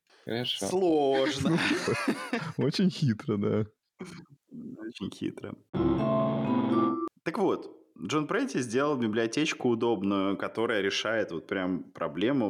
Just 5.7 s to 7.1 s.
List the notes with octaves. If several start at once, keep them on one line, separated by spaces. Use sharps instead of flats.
D1 C#2 F#3 C4 E4 F4
D#1 C#3 A3 E5 C6 C#6
A2 C3 B3 C#4 B5
E4 F4 D6